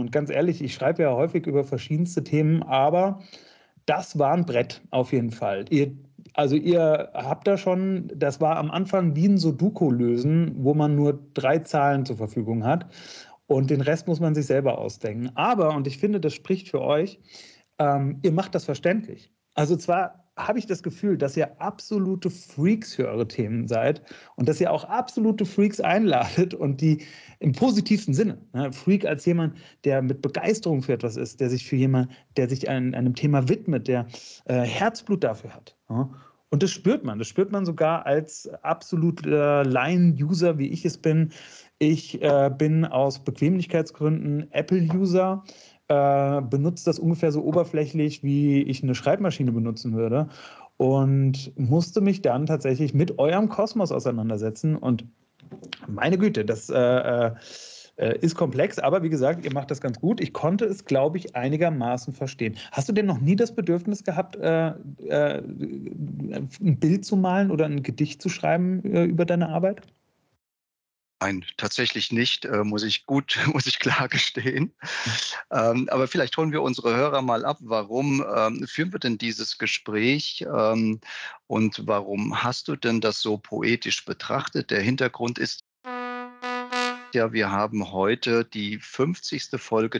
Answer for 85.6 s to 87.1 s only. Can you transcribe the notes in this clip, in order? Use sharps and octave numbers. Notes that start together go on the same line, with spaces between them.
B3
B3
B3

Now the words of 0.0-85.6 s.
Und ganz ehrlich, ich schreibe ja häufig über verschiedenste Themen, aber das war ein Brett auf jeden Fall. Ihr, also ihr habt da schon, das war am Anfang wie ein Sudoku lösen, wo man nur drei Zahlen zur Verfügung hat. Und den Rest muss man sich selber ausdenken. Aber, und ich finde, das spricht für euch, ähm, ihr macht das verständlich. Also zwar habe ich das Gefühl, dass ihr absolute Freaks für eure Themen seid und dass ihr auch absolute Freaks einladet und die im positivsten Sinne. Ne? Freak als jemand, der mit Begeisterung für etwas ist, der sich für jemand, der sich ein, einem Thema widmet, der äh, Herzblut dafür hat. Ja? Und das spürt man. Das spürt man sogar als absoluter Line-User, wie ich es bin. Ich äh, bin aus Bequemlichkeitsgründen Apple-User äh, benutzt das ungefähr so oberflächlich, wie ich eine Schreibmaschine benutzen würde. Und musste mich dann tatsächlich mit eurem Kosmos auseinandersetzen. Und meine Güte, das, äh äh, ist komplex, aber wie gesagt, ihr macht das ganz gut. Ich konnte es, glaube ich, einigermaßen verstehen. Hast du denn noch nie das Bedürfnis gehabt, äh, äh, ein Bild zu malen oder ein Gedicht zu schreiben äh, über deine Arbeit? Nein, tatsächlich nicht, äh, muss ich gut, muss ich klar gestehen. Ähm, aber vielleicht holen wir unsere Hörer mal ab. Warum ähm, führen wir denn dieses Gespräch ähm, und warum hast du denn das so poetisch betrachtet? Der Hintergrund ist